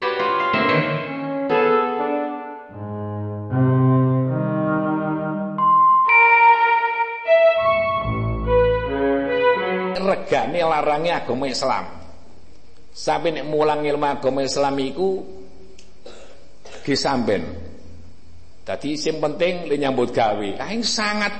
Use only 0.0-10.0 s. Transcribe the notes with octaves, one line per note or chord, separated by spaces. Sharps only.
F#4 G4 B4 C#5 D5
F4
F5
D3 A#3 C4 E5 C6
D#3 E3 C#5
C#4
B3 G#4 A4 E5
D4
G#2
C3
D#3 G3
C6
A#4 A#5 D7
E5
C#6
A1
B4
C#3
B4
F#3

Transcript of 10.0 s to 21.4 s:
regane larangnya agama Islam. Sampai nek mulang ilmu agama Islam disamben. Tadi yang penting le nyambut gawe. Ah sangat